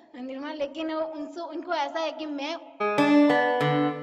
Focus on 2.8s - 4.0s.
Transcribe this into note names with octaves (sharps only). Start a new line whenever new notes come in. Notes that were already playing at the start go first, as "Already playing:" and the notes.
Already playing: G#3
D4
B3
D3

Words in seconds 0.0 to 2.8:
निर्मल लेकिन उनसे उनको ऐसा है कि मैं